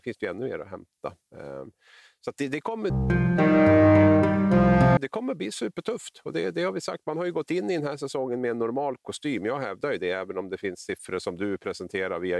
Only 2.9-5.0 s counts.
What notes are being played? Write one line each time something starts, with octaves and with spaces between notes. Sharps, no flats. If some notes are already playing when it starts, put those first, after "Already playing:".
Already playing: C2
F3
D#3 G3
G2
G3
G3
C2 F3
C3